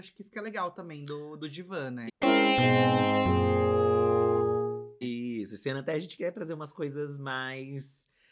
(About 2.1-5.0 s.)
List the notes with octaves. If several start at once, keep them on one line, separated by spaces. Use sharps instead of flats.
G#3 C4 C#4 E4 A#4
G#2 B2 B3
F#2 A#2 G#4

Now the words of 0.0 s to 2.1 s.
Acho que isso que é legal também do, do divã, né?